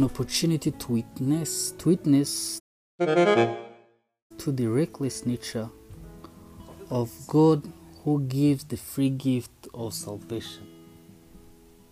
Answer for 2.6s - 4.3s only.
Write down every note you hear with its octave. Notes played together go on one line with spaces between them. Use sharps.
F3
D#3
F3
G#3
A#2